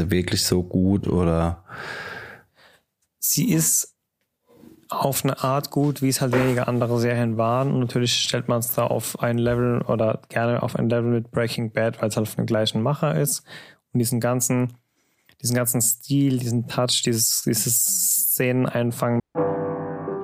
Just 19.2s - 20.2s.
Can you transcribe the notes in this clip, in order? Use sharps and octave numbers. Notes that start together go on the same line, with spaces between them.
G#1 G2 E3
G3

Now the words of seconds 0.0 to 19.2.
sie wirklich so gut oder? Sie ist auf eine Art gut, wie es halt weniger andere Serien waren. Und natürlich stellt man es da auf ein Level oder gerne auf ein Level mit Breaking Bad, weil es halt von den gleichen Macher ist. Und diesen ganzen, diesen ganzen Stil, diesen Touch, dieses, dieses Szenen einfangen